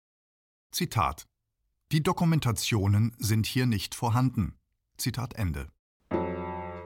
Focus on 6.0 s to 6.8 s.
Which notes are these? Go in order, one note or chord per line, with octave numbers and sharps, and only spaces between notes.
F2 F#3